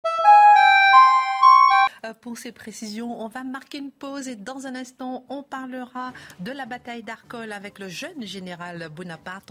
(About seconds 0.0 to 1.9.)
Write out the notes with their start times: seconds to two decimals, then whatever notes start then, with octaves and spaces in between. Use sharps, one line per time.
0.05 E5
0.24 G#5
0.55 G5
0.93 C6
1.42 C#6
1.70 G5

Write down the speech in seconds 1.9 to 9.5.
euh, pour ces précisions. On va marquer une pause et dans un instant, on parlera de la bataille d'Arcole avec le jeune général Bonaparte.